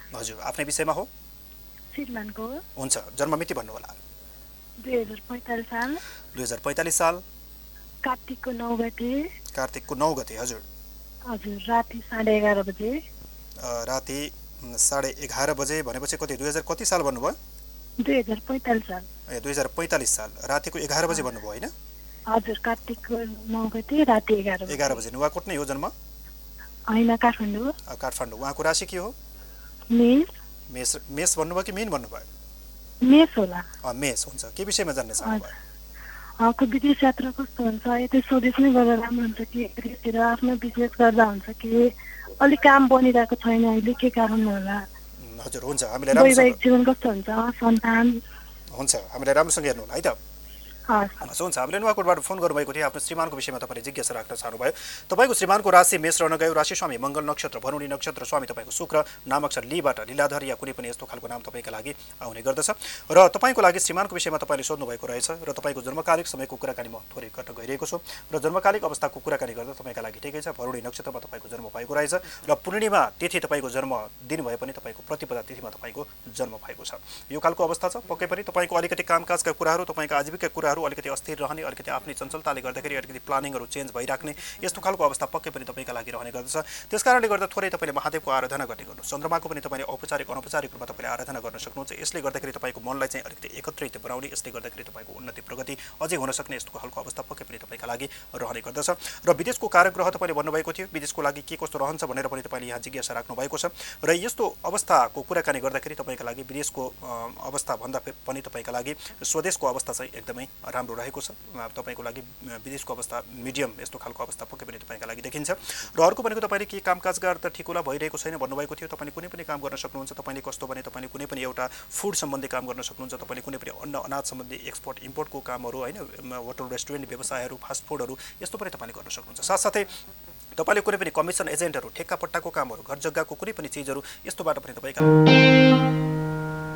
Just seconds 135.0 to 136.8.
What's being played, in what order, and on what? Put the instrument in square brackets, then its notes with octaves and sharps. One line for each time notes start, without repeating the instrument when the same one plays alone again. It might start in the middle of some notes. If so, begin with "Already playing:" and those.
Already playing: [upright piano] D#3
[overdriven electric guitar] C4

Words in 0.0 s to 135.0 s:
हजुर आफ्नै विषयमा हो? श्रीमानको। हुन्छ जन्ममिति भन्नु होला। दुई हजार पैँतालिस साल। दुई हजार पैँतालिस साल। कार्तिकको नौ गते। कार्तिकको नौ गते हजुर। हजुर राति साढे एघार बजे। राति साढे एघार बजे भनेपछि कति दुई हजार कति साल भन्नुभयो? दुई हजार पैँतालिस साल। ए दुई हजार पैँतालिस साल। रातिको एघार बजे भन्नुभयो होइन? हजुर कार्तिकको नौ गते राति एघार एघार बजे नुवाकोट नै हो जन्म? होइन काठमाडौँ काठमाडौँ। उहाँको राशि के हो? मेष मेष मेष भन्नुभयो कि मेन भन्नुभयो? मेष होला। मेष हुन्छ। के विषयमा जान्न चाहनुभयो उहाँको विदेश यात्रा कस्तो हुन्छ? यतै स्वदेश नै गर्दा राम्रो हुन्छ कि? विदेशतिर आफ्नो बिजनेस गर्दा हुन्छ कि? अलिक काम बनिरहेको छैन अहिले। के कारण होला? हजुर हुन्छ। हामीलाई जीवन कस्तो हुन्छ? सन्तान? हुन्छ। हामीलाई राम्रोसँग हेर्नु होला है त? हस् हुन्छ हामीले नुवाकोटबाट फोन गर्नुभएको थियो। आफ्नो श्रीमानको विषयमा तपाईँले जिज्ञासा राख्न चाहनुभयो। तपाईँको श्रीमानको राशि मेष रहन गयो। राशि स्वामी मङ्गल नक्षत्र भरुणी नक्षत्र स्वामी तपाईँको शुक्र नामक छ लीबाट लीलाधर या कुनै पनि यस्तो खालको नाम तपाईँका लागि आउने गर्दछ। र तपाईँको लागि श्रीमानको विषयमा तपाईँले सोध्नु भएको रहेछ र तपाईँको जन्मकालिक समयको कुराकानी म थोरै गर्न गइरहेको छु। र जन्मकालिक अवस्थाको कुराकानी गर्दा तपाईँका लागि ठिकै छ। भरुणी नक्षत्रमा तपाईँको जन्म भएको रहेछ र पूर्णिमा तिथि तपाईँको जन्म दिन भए पनि तपाईँको प्रतिपदा तिथिमा तपाईँको जन्म भएको छ। यो खालको अवस्था छ। पक्कै पनि तपाईँको अलिकति कामकाजका कुराहरू तपाईँका आजीविका कुराहरू दिनहरू अलिकति अस्थिर रहने अलिकति आफ्नै चञ्चलताले गर्दाखेरि अलिकति प्लानिङहरू चेन्ज भइराख्ने यस्तो खालको अवस्था पक्कै पनि तपाईँका लागि रहने गर्दछ। त्यस कारणले गर्दा थोरै तपाईँले महादेवको आराधना गर्ने गर्नु चन्द्रमाको पनि तपाईँले औपचारिक अनौपचारिक रूपमा तपाईँले आराधना गर्न सक्नुहुन्छ। यसले गर्दाखेरि तपाईँको मनलाई चाहिँ अलिकति एकत्रित बनाउने यसले गर्दाखेरि तपाईँको उन्नति प्रगति अझै हुन सक्ने यस्तो खालको अवस्था पक्कै पनि तपाईँका लागि रहने गर्दछ। र विदेशको कार्यग्रह तपाईँले भन्नुभएको थियो विदेशको लागि के कस्तो रहन्छ भनेर पनि तपाईँले यहाँ जिज्ञासा राख्नु भएको छ। र यस्तो अवस्थाको कुराकानी गर्दाखेरि तपाईँका लागि विदेशको अवस्था भन्दा पनि तपाईँका लागि स्वदेशको अवस्था चाहिँ एकदमै राम्रो रहेको छ। तपाईँको लागि विदेशको अवस्था मिडियम यस्तो खालको अवस्था पक्कै पनि तपाईँका लागि देखिन्छ। र अर्को भनेको तपाईँले के कामकाज गर्दा ठिक होला भइरहेको छैन भन्नुभएको थियो तपाईँले कुनै पनि काम गर्न सक्नुहुन्छ तपाईँले कस्तो भने तपाईँले कुनै पनि एउटा फुड सम्बन्धी काम गर्न सक्नुहुन्छ तपाईँले कुनै पनि अन्न अनाज सम्बन्धी एक्सपोर्ट इम्पोर्टको कामहरू होइन होटल रेस्टुरेन्ट व्यवसायहरू फास्ट फुडहरू यस्तो पनि तपाईँले गर्न सक्नुहुन्छ। साथसाथै तपाईँले कुनै पनि कमिसन एजेन्टहरू ठेक्कापट्टाको कामहरू घर जग्गाको कुनै पनि चिजहरू यस्तोबाट पनि तपाईँका